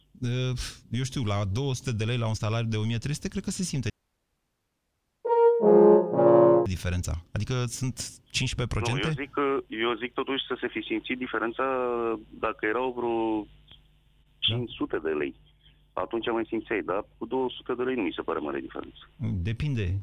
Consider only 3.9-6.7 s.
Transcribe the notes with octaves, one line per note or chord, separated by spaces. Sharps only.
A#4
F3 F#3 G#3
A#2 C#3 F3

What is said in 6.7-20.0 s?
diferența. Adică sunt 15%? Nu, eu zic, că, eu zic totuși să se fi simțit diferența dacă erau vreo 500 de lei. Atunci mai simțeai, dar cu 200 de lei nu mi se pare mare diferență. Depinde.